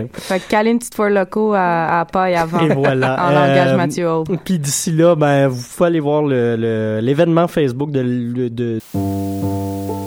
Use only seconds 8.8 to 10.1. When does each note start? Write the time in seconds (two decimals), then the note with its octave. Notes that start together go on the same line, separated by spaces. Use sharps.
8.94 G2
9.42 G2
9.89 A4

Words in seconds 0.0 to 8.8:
même. Fait que caler une petite four loco à, à paille avant. Et voilà. en langage Euh, Mathieu Hall. Puis d'ici là, ben, vous pouvez aller voir le- le- l'événement Facebook de, le- de-